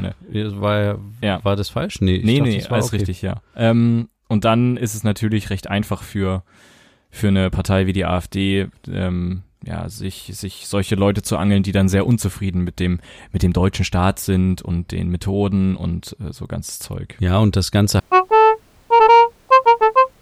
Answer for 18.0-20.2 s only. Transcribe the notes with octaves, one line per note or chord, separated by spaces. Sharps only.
F#4
A4
A#4
A4
A#4
C5
A#4
A4
C5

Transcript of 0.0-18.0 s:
meine- War, ja, war das falsch? Nee, ich Nee, dachte, nee, war alles okay. richtig, ja. Ähm, und dann ist es natürlich recht einfach für, für eine Partei wie die AfD, ähm, ja, sich, sich solche Leute zu angeln, die dann sehr unzufrieden mit dem, mit dem deutschen Staat sind und den Methoden und äh, so ganzes Zeug. Ja, und das Ganze